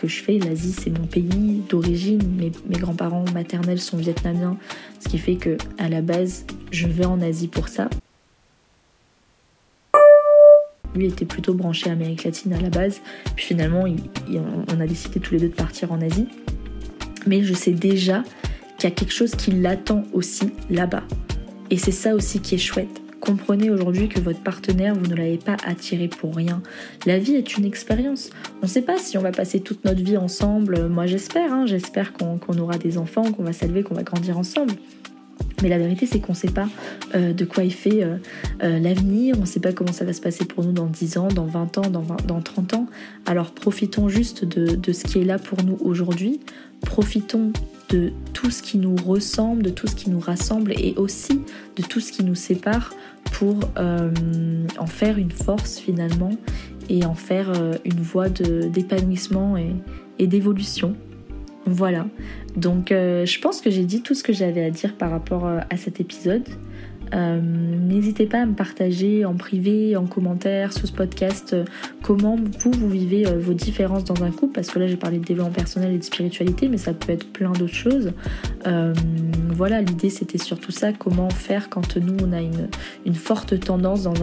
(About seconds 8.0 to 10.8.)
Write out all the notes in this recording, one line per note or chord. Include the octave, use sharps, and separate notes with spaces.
D5